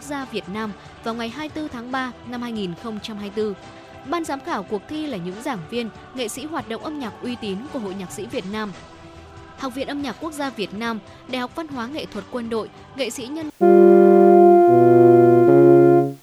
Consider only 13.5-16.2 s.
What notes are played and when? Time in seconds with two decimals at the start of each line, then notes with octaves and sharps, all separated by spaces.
13.61 G3 F4
14.68 B2
15.48 C#3